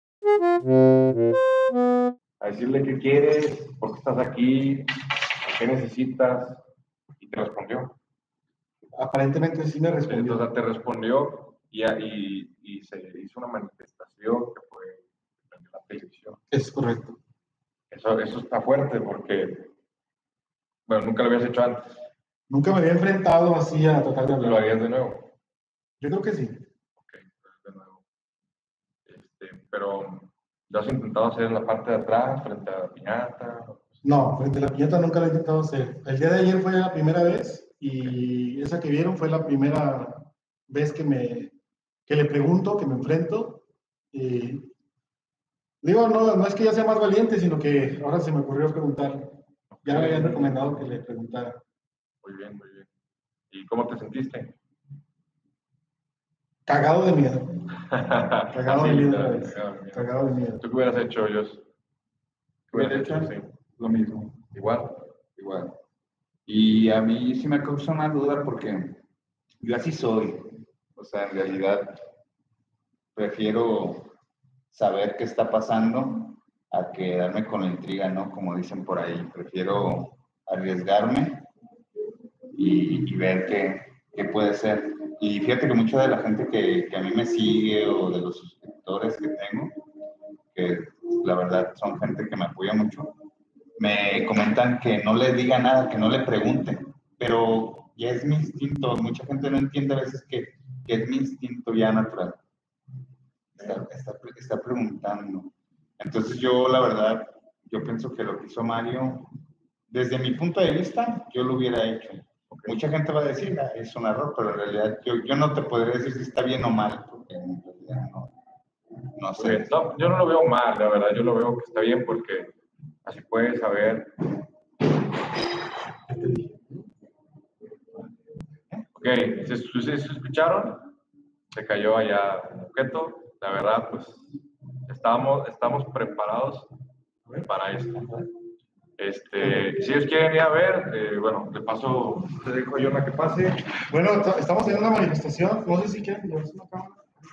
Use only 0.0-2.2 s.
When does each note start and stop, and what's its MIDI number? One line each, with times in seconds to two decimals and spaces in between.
0.25 0.36 68
0.40 0.56 65
0.62 1.10 48
1.10 1.31 46
1.32 1.68 72
1.71 2.08 59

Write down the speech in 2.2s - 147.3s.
a decirle qué quieres, por qué estás aquí, qué necesitas, y te respondió. aparentemente sí me respondió. Entonces te respondió y, y, y se hizo una manifestación que fue en la televisión. Es correcto. Eso, eso está fuerte porque, bueno, nunca lo habías hecho antes. Nunca me había enfrentado así a tratar de ¿Lo hablar. harías de nuevo? Yo creo que sí. Ok, de nuevo. Este, pero, ¿lo has intentado hacer en la parte de atrás, frente a la piñata? No, frente a la piñata nunca lo he intentado hacer. El día de ayer fue la primera vez y esa que vieron fue la primera vez que me que le pregunto, que me enfrento. Y digo, no, no es que ya sea más valiente, sino que ahora se me ocurrió preguntar. Ya me habían recomendado que le preguntara. Muy bien, muy bien. ¿Y cómo te sentiste? Cagado de miedo. Cagado de Sí, miedo claro, otra vez. cagado de miedo. Cagado de miedo. ¿Tú qué hubieras hecho, Jos? ¿Qué hubieras Hubiera hecho? hecho Sí. Lo mismo, Igual. igual. Y a mí sí me causa una duda porque yo así soy. O sea, en realidad prefiero saber qué está pasando a quedarme con la intriga, ¿no? Como dicen por ahí. Prefiero arriesgarme y, y ver qué, qué puede ser. Y fíjate que mucha de la gente que, que a mí me sigue o de los suscriptores que tengo, que la verdad son gente que me apoya mucho, me comentan que no le diga nada, que no le pregunte, pero ya es mi instinto. Mucha gente no entiende a veces que, que es mi instinto ya natural. Está, está, está preguntando. Entonces yo, la verdad, yo pienso que lo que hizo Mario, desde mi punto de vista, yo lo hubiera hecho. Mucha gente va a decir, "Ah, es un error, pero en realidad yo, yo no te podría decir si está bien o mal, porque en realidad no, no sé. No, yo no lo veo mal, la verdad, yo lo veo que está bien porque así puedes saber. Ok, ¿se, se- se escucharon? Se cayó allá un objeto. La verdad, pues estamos, estamos preparados para esto. Este, si ellos quieren ir a ver, eh, bueno, le paso, te dejo yo la que pase. Bueno, estamos en una manifestación. No sé si quieren llevarse una cámara.